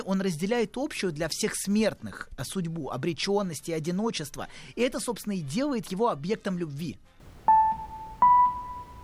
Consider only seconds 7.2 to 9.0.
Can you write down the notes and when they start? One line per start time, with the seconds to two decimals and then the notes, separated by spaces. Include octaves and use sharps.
7.48 A5
8.22 B5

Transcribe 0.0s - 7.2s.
он разделяет общую для всех смертных а, судьбу, обреченность и одиночество. И это, собственно, и делает его объектом любви.